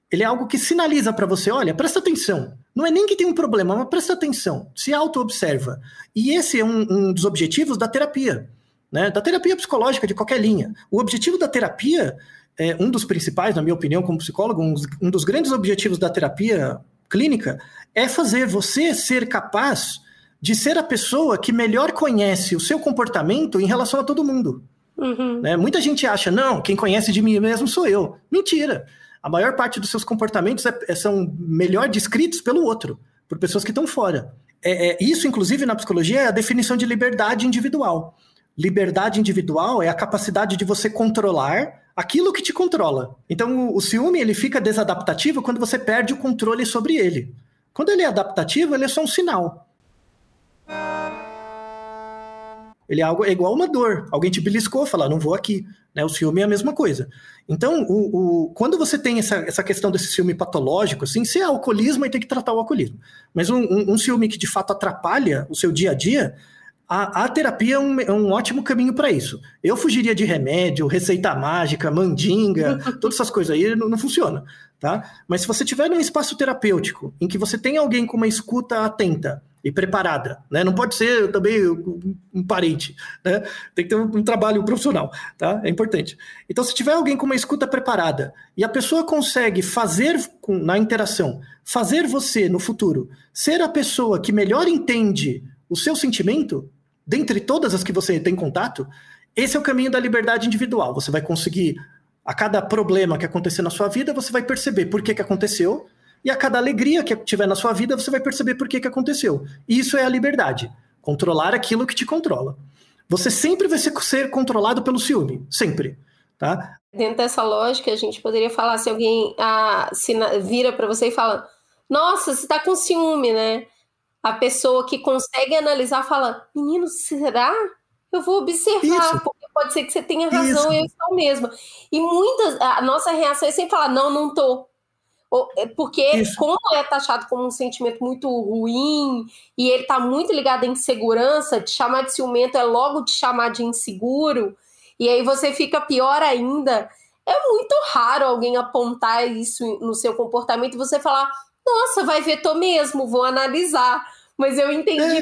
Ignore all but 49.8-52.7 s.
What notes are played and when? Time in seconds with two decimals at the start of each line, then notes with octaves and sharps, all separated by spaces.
50.69 A#2 G3 A#3 D#4 D#6
51.08 A3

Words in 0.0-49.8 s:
Ele é algo que sinaliza para você, olha, presta atenção. Não é nem que tem um problema, mas presta atenção, se auto-observa. E esse é um, um dos objetivos da terapia, né? da terapia psicológica de qualquer linha. O objetivo da terapia, é um dos principais, na minha opinião, como psicólogo, um, um dos grandes objetivos da terapia clínica é fazer você ser capaz de ser a pessoa que melhor conhece o seu comportamento em relação a todo mundo. Uhum. Né? Muita gente acha, não, quem conhece de mim mesmo sou eu. Mentira a maior parte dos seus comportamentos é, é, são melhor descritos pelo outro, por pessoas que estão fora. É, é, isso, inclusive, na psicologia, é a definição de liberdade individual. Liberdade individual é a capacidade de você controlar aquilo que te controla. Então, o, ciúme ele fica desadaptativo quando você perde o controle sobre ele. Quando ele é adaptativo, ele é só um sinal.